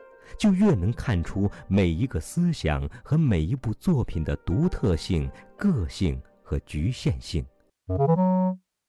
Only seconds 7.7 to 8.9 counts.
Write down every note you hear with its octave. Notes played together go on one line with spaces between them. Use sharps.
F#2
C#3
E3
F#3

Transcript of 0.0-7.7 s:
就越能看出每一个思想和每一部作品的独特性、个性和局限性，